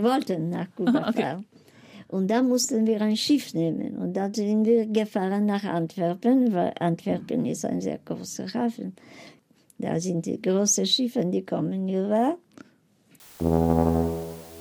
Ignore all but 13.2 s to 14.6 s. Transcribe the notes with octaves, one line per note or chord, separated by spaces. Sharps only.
E2